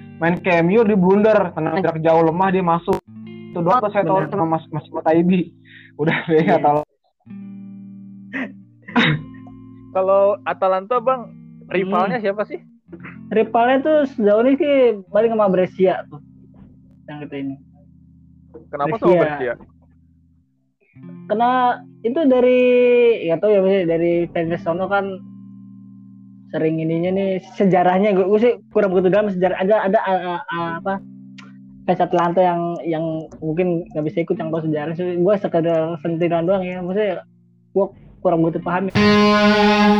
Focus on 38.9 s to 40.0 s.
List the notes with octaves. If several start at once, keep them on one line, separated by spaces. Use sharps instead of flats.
G#3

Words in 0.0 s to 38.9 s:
main MU di blunder tengah jarak jauh lemah dia masuk. Itu doang tuh saya tahu sama Mas masih mau Taibi. Udah saya nggak Iya. tahu. Kalau Atalanta bang, rivalnya Hmm. siapa sih? rivalnya tuh sejauh ini sih balik sama Brescia tuh. Yang kita ini. Kenapa Brescia. sama Brescia? Karena itu dari ya tau ya maksudnya dari fans sono kan sering ininya nih sejarahnya gue, gue sih kurang begitu dalam sejarah ada ada a- a- a- apa fans Atlanta yang yang mungkin nggak bisa ikut yang tahu sejarah sih gue sekedar sentilan doang ya maksudnya gue kurang begitu paham